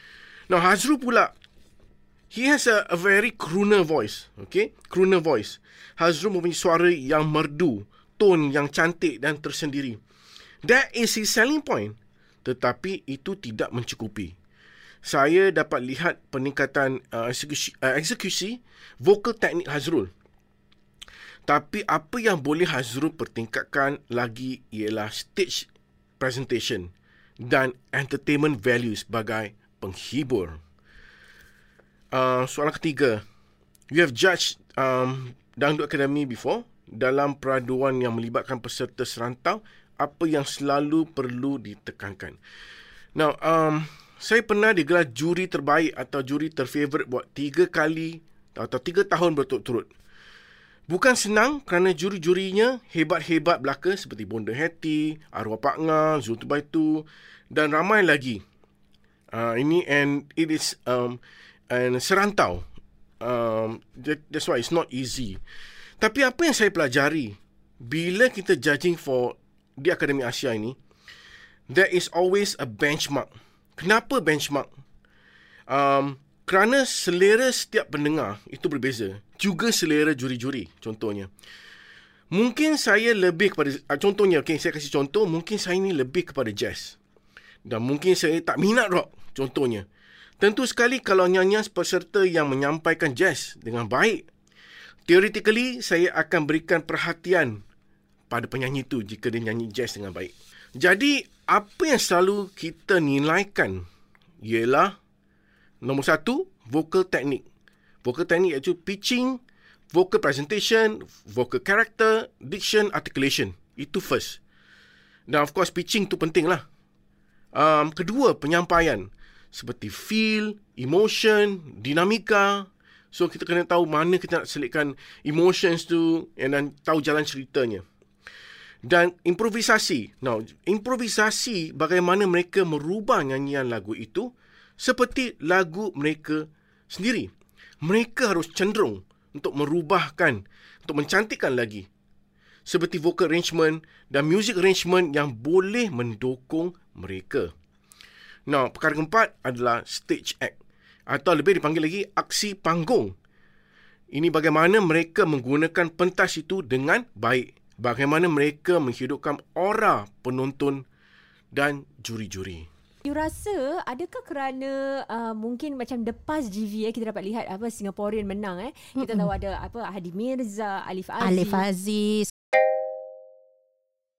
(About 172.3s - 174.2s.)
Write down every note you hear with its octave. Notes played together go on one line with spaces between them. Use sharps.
C5 D#5 G5 A#6 C7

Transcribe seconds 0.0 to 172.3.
Now Hazru pula He has a, a very crooner voice, okay? Crooner voice. Hazru mempunyai suara yang merdu, tone yang cantik dan tersendiri. That is his selling point. Tetapi itu tidak mencukupi. Saya dapat lihat peningkatan uh, eksekusi, uh, eksekusi vokal teknik Hazrul. Tapi apa yang boleh Hazrul pertingkatkan lagi ialah stage presentation dan entertainment value sebagai penghibur. Uh, soalan ketiga. You have judged um, Dangdut Academy before dalam peraduan yang melibatkan peserta serantau apa yang selalu perlu ditekankan. Now, um, saya pernah digelar juri terbaik atau juri terfavorit buat tiga kali atau tiga tahun berturut-turut. Bukan senang kerana juri-jurinya hebat-hebat belaka seperti Bonda Hati, Arwah Pak Nga, Zultubaitu dan ramai lagi. Uh, ini and it is um, and serantau. Um, that, that's why it's not easy. Tapi apa yang saya pelajari bila kita judging for di Akademi Asia ini, there is always a benchmark. Kenapa benchmark? Um, kerana selera setiap pendengar itu berbeza. Juga selera juri-juri contohnya. Mungkin saya lebih kepada uh, contohnya okey saya kasih contoh mungkin saya ni lebih kepada jazz. Dan mungkin saya tak minat rock contohnya. Tentu sekali kalau nyanyian peserta yang menyampaikan jazz dengan baik, theoretically saya akan berikan perhatian pada penyanyi itu jika dia nyanyi jazz dengan baik. Jadi, apa yang selalu kita nilaikan ialah nombor satu, vocal technique. Vocal technique iaitu pitching, vocal presentation, vocal character, diction, articulation. Itu first. Dan of course pitching tu penting lah. Um, kedua, penyampaian. Seperti feel, emotion, dinamika. So kita kena tahu mana kita nak selitkan emotions tu and tahu jalan ceritanya. Dan improvisasi. Now, improvisasi bagaimana mereka merubah nyanyian lagu itu seperti lagu mereka sendiri. Mereka harus cenderung untuk merubahkan, untuk mencantikkan lagi. Seperti vocal arrangement dan music arrangement yang boleh mendukung mereka. Now, perkara keempat adalah stage act. Atau lebih dipanggil lagi aksi panggung. Ini bagaimana mereka menggunakan pentas itu dengan baik. Bagaimana mereka menghidupkan aura penonton dan juri-juri. You rasa adakah kerana uh, mungkin macam the past GV eh kita dapat lihat apa Singaporean menang eh. Kita Mm-mm. tahu ada apa Hadi Mirza, Alif Aziz. Alif Aziz.